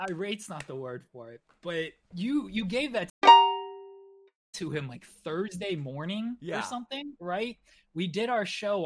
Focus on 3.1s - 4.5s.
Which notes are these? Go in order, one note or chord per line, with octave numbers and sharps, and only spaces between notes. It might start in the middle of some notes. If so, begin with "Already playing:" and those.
G4 F#5 A#5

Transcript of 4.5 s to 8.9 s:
to him like Thursday morning yeah. or something, right? We did our show